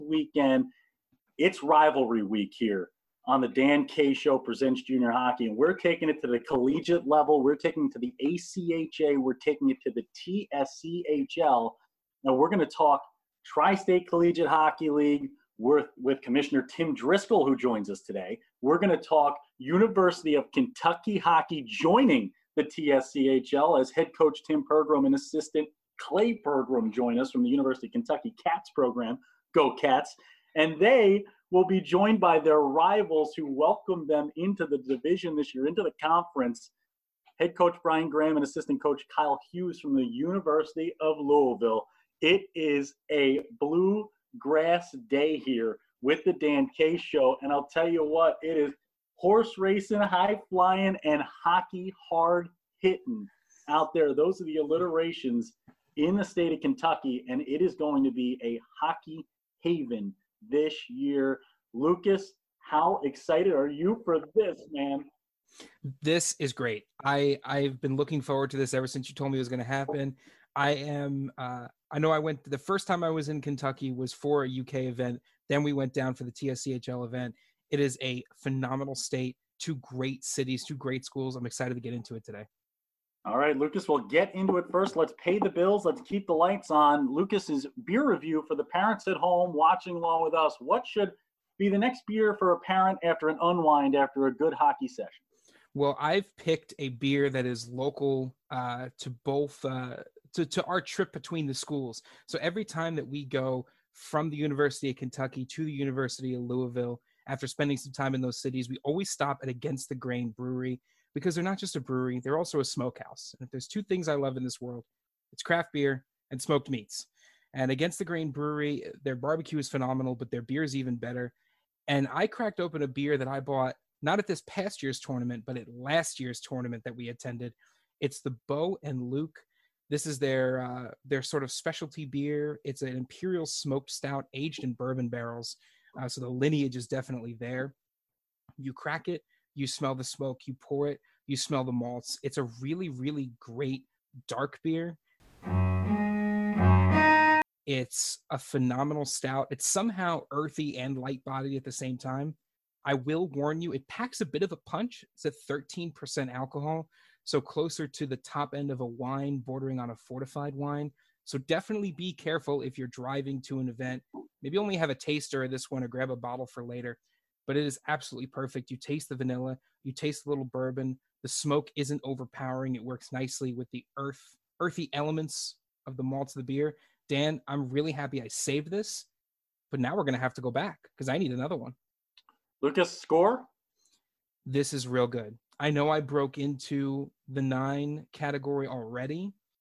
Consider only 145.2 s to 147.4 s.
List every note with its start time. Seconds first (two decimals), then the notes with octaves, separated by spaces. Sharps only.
145.43 F#2
145.85 G#3
146.55 F#2
146.92 D#4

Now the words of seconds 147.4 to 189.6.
It's a phenomenal stout. It's somehow earthy and light bodied at the same time. I will warn you, it packs a bit of a punch. It's at 13% alcohol, so closer to the top end of a wine, bordering on a fortified wine. So definitely be careful if you're driving to an event. Maybe only have a taster of this one or grab a bottle for later. But it is absolutely perfect. You taste the vanilla, you taste a little bourbon, the smoke isn't overpowering. It works nicely with the earth, earthy elements of the malts of the beer. Dan, I'm really happy I saved this, but now we're gonna have to go back because I need another one. Lucas, score? This is real good. I know I broke into the nine category already.